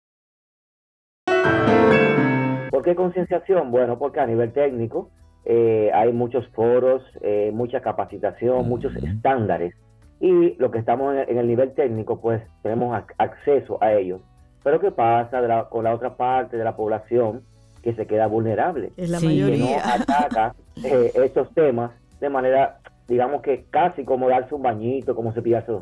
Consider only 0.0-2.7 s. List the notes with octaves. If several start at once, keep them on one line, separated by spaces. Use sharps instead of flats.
F#4 E5
F1 A2 A3 E4 G6
A3 A#3 C4 E4 F4
D3 G3 G#6 C#7 E7
C3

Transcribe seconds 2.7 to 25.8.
¿Por qué concienciación? Bueno, porque a nivel técnico eh, hay muchos foros, eh, mucha capacitación, muchos estándares. Y lo que estamos en el nivel técnico, pues tenemos acceso a ellos. Pero ¿qué pasa con la otra parte de la población? Que se queda vulnerable. Es la mayoría. Que no ataca eh, estos temas de manera, digamos que casi como darse un bañito, como cepillarse los